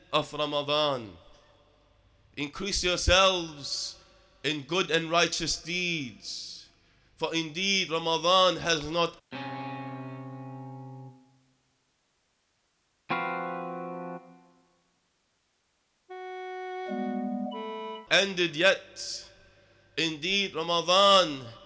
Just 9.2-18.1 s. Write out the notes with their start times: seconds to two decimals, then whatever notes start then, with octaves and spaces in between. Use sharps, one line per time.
9.32 C3 C#4
13.10 F3 C4 F#4 B4 F5
16.10 F#4
16.88 G3 G#3 B3
17.52 A3 B5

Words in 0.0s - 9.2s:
of Ramadan. Increase yourselves in good and righteous deeds. For indeed Ramadan has not